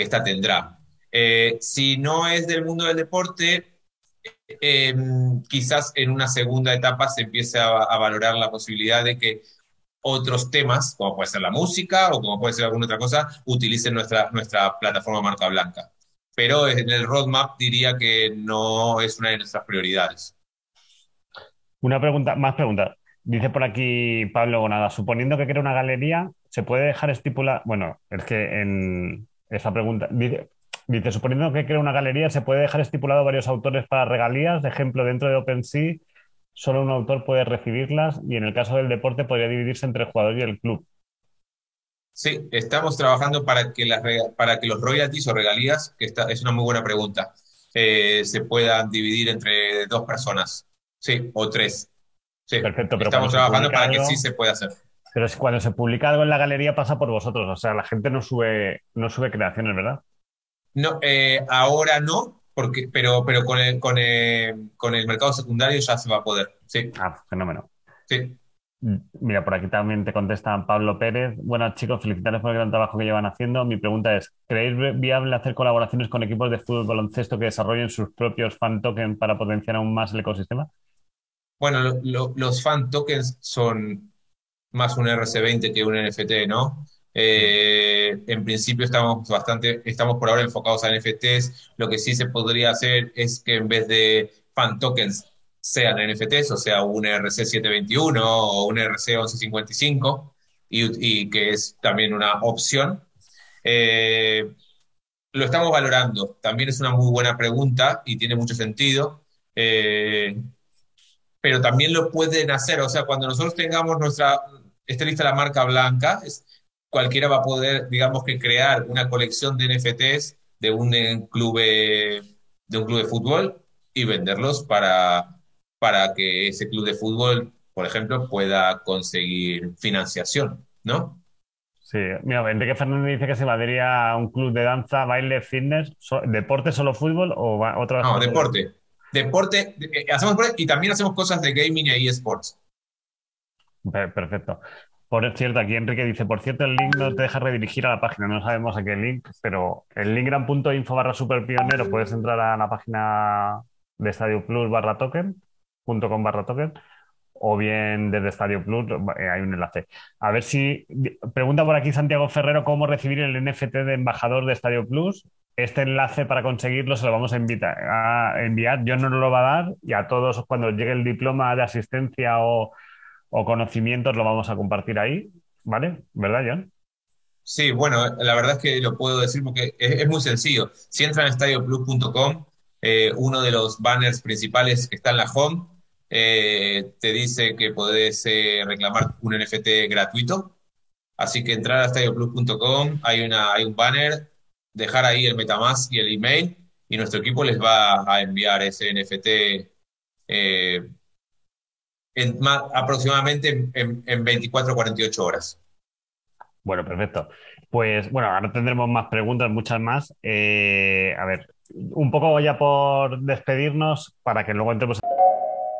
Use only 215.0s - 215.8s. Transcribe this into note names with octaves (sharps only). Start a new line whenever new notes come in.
F5
C#5
F#5
D#5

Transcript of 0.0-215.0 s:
esta tendrá. Eh, si no es del mundo del deporte, Em, quizás en una segunda etapa se empiece a, valorar la posibilidad de que otros temas, como puede ser la música o como puede ser alguna otra cosa, utilicen nuestra, nuestra plataforma marca blanca. Pero en el roadmap diría que no es una de nuestras prioridades. Una pregunta, más preguntas. Dice por aquí Pablo Gonada, suponiendo que crea una galería, ¿se puede dejar estipular? Bueno, es que en esa pregunta, dice, Dice, suponiendo que crea una galería, ¿se puede dejar estipulado varios autores para regalías? De ejemplo, dentro de OpenSea, solo un autor puede recibirlas y en el caso del deporte podría dividirse entre el jugador y el club. Sí, estamos trabajando para que, las, para que los royalties o regalías, que esta es una muy buena pregunta, eh, se puedan dividir entre dos personas, sí, o tres. Sí, Perfecto, pero estamos trabajando para que sí se pueda hacer. Pero es cuando se publica algo en la galería pasa por vosotros, o sea, la gente no sube, no sube creaciones, ¿verdad? No, eh, ahora no, porque, pero, pero con, el, con, el, con el mercado secundario ya se va a poder. Sí. Ah, fenómeno. Sí. Mm, mira, por aquí también te contesta Pablo Pérez. Buenas chicos, felicidades por el gran trabajo que llevan haciendo. Mi pregunta es, ¿creéis viable hacer colaboraciones con equipos de fútbol baloncesto que desarrollen sus propios fan tokens para potenciar aún más el ecosistema? Bueno, los fan tokens son más un RC20 que un NFT, ¿no? Eh, en principio estamos bastante, estamos por ahora enfocados a NFTs. Lo que sí se podría hacer es que en vez de fan tokens sean NFTs, o sea, un RC721 o un RC1155, y, y que es también una opción. Eh, lo estamos valorando. También es una muy buena pregunta y tiene mucho sentido. Eh, pero también lo pueden hacer. O sea, cuando nosotros tengamos nuestra, esté lista la marca blanca, es, cualquiera va a poder, digamos que crear una colección de NFTs de un club de, un club de fútbol y venderlos para, para que ese club de fútbol, por ejemplo, pueda conseguir financiación, ¿no? Sí, mira, Enrique Fernández dice que se valdría a un club de danza, baile, fitness, deporte, solo fútbol o otra No, deporte. Deporte, eh, hacemos y también hacemos cosas de gaming y eSports. Perfecto. Por cierto, aquí Enrique dice, por cierto, el link no te deja redirigir a la página, no sabemos a qué link, pero el linkgram.info barra superpionero puedes entrar a la página de Stadio Plus barra token, .com barra token, o bien desde Stadio Plus eh, hay un enlace. A ver si, pregunta por aquí Santiago Ferrero cómo recibir el NFT de embajador de Stadio Plus. Este enlace para conseguirlo se lo vamos a, enviar, yo no lo va a dar y a todos cuando llegue el diploma de asistencia o o conocimientos lo vamos a compartir ahí, ¿vale? ¿Verdad, John? Sí, bueno, la verdad es que lo puedo decir porque es, muy sencillo. Si entran a estadioplus.com, eh, uno de los banners principales que está en la home eh, te dice que podés eh, reclamar un NFT gratuito. Así que entrar a estadioplus.com, hay, hay un banner, dejar ahí el Metamask y el email, y nuestro equipo les va a enviar ese NFT en, aproximadamente en, en 24 48 horas. Bueno, perfecto. Pues bueno, ahora tendremos más preguntas, muchas más. Eh, a ver, un poco ya por despedirnos, para que luego entremos